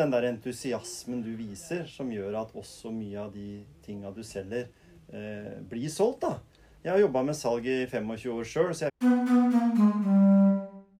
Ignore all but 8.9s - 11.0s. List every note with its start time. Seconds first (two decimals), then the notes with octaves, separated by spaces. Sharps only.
9.01 B3
9.27 B3
9.51 A#3
9.76 G#3
10.02 G3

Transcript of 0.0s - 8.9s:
den der entusiasmen du viser, som gjør at også mye av de tinga du selger, eh, blir solgt, da. Jeg har jobba med salg i 25 år sjøl, så